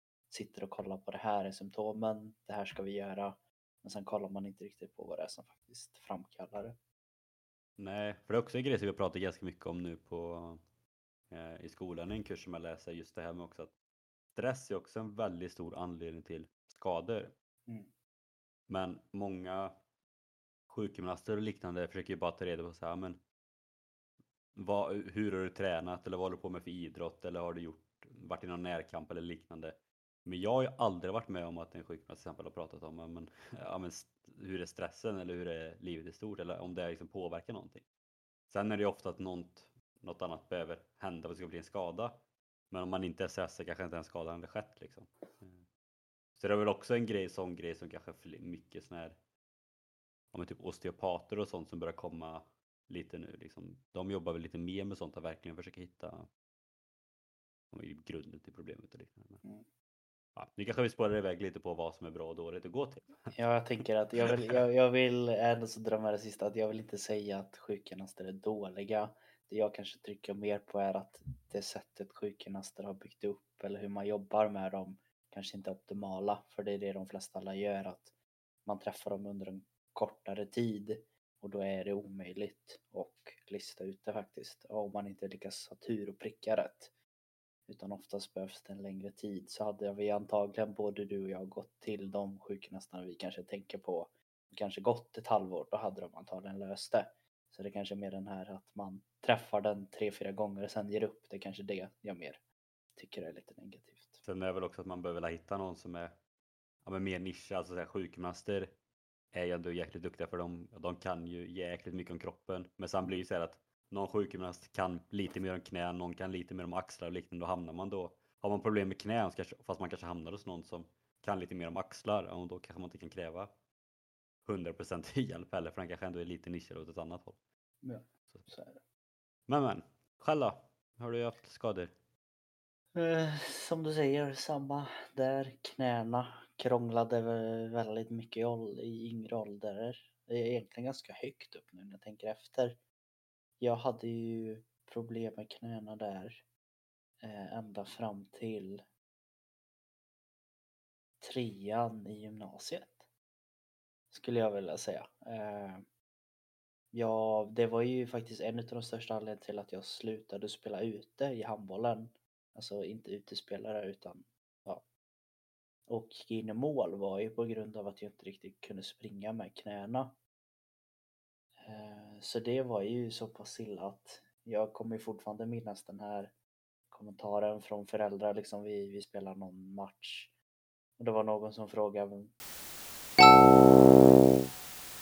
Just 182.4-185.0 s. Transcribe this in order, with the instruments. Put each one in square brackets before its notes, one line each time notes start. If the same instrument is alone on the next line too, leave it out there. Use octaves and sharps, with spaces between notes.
[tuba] C2 [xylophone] F#5 A5 E6